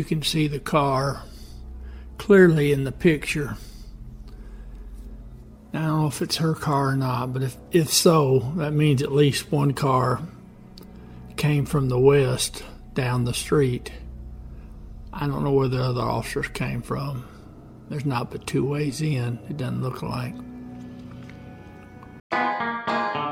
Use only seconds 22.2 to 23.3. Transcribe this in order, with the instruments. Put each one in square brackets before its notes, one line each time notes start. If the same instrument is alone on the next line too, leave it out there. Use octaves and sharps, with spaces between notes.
[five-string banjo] F3 G#3 D#4 G#4 [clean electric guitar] B3
[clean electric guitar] A#3
[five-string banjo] F3 G#3 D#4 G#4 [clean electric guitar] A#3
[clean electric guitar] D3